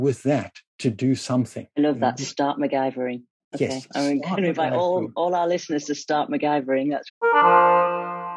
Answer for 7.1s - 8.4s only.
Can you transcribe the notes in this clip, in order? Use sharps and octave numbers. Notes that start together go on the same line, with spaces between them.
A#4
D4
F3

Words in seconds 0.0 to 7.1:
with that to do something? I love that. Start MacGyvering. Okay. Yes. I'm going to invite all, all our listeners to start MacGyvering. That's